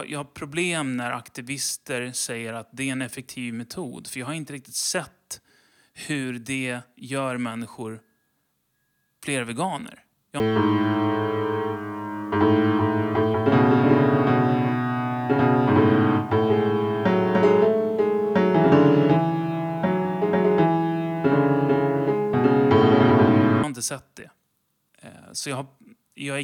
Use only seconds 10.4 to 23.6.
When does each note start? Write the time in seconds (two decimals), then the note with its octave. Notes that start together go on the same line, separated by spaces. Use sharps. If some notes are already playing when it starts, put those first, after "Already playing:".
Already playing: A2
10.56 G#2
12.32 G#2
12.41 A2
12.79 A2
13.15 A2
13.34 A2
13.46 C#3
13.52 B2
13.71 C#3
13.84 D3
13.89 C#3
14.27 B2
15.29 C#3
15.39 B2
15.67 G#2
15.76 A2
16.31 A2
16.50 G#3
17.05 F#3
17.35 F#3
17.43 G#3
17.62 A3
17.99 G#3
18.35 F#3
18.54 E3
18.64 C#3
18.72 D3
19.09 E3
19.83 F#3
20.22 G#3
20.33 F#3
20.45 G#3
20.58 E3
21.24 C#3
21.32 D3
21.69 C#3
22.07 G#3
22.33 B2
22.44 C#3
22.71 A2
22.81 B2
22.92 C#3
23.00 B2
23.09 A2
23.19 G#2